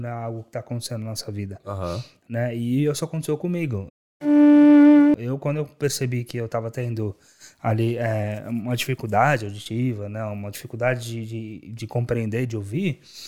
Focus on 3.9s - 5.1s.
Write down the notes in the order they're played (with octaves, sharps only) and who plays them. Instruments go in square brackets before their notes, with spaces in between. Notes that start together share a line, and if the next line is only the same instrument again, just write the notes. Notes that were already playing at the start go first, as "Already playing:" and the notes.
[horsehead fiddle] D4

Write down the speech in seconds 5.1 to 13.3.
Eu, quando eu percebi que eu estava tendo ali é, uma dificuldade auditiva, né? Uma dificuldade de, de, de compreender, de ouvir,